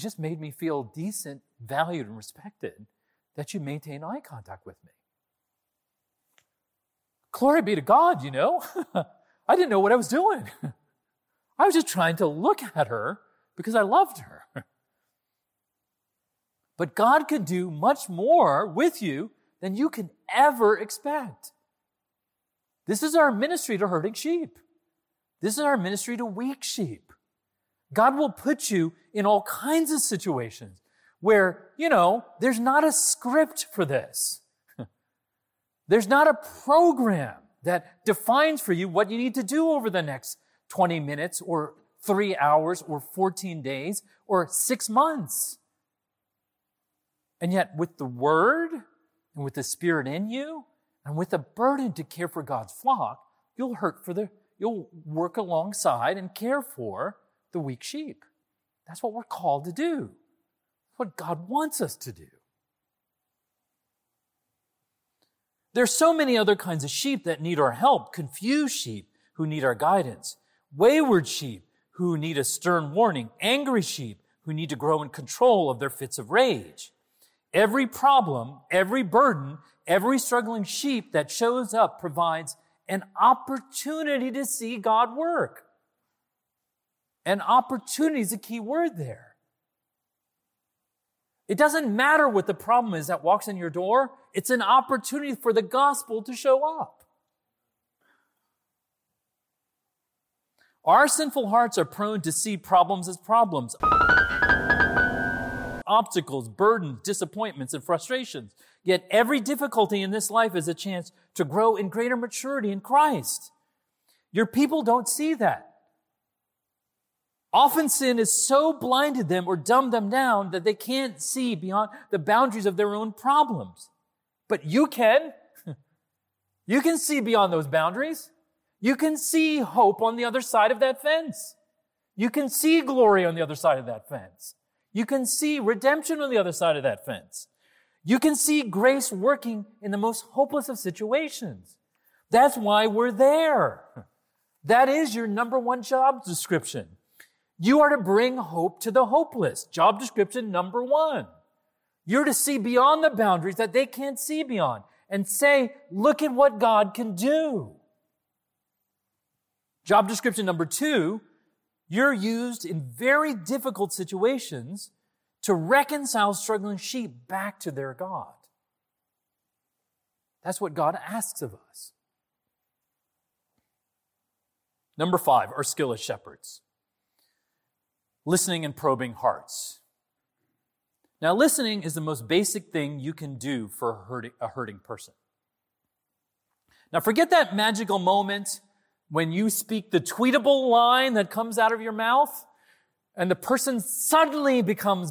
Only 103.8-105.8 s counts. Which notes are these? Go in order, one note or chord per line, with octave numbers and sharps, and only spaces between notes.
D#6
E6
F6
F#6
G6
G#6
G6
G#6
G6
F#6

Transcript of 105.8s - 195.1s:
obstacles, burdens, disappointments, and frustrations. Yet every difficulty in this life is a chance to grow in greater maturity in Christ. Your people don't see that. Often sin has so blinded them or dumbed them down that they can't see beyond the boundaries of their own problems. But you can. You can see beyond those boundaries. You can see hope on the other side of that fence. You can see glory on the other side of that fence. You can see redemption on the other side of that fence. You can see grace working in the most hopeless of situations. That's why we're there. That is your number one job description. You are to bring hope to the hopeless. Job description number one. You're to see beyond the boundaries that they can't see beyond and say, look at what God can do. Job description number two, you're used in very difficult situations to reconcile struggling sheep back to their God. That's what God asks of us. Number five, our skill as shepherds. Listening and probing hearts. Now, listening is the most basic thing you can do for a hurting, person. Now, forget that magical moment when you speak the tweetable line that comes out of your mouth and the person suddenly becomes